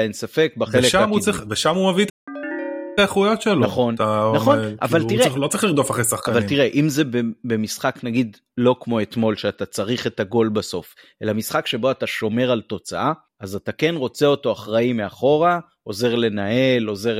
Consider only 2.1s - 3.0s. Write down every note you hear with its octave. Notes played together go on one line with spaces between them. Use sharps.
C#4
D5
D#4
F4
C#5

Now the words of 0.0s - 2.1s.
אין ספק בחלק ושם הוא, צריך, ושם הוא מביא את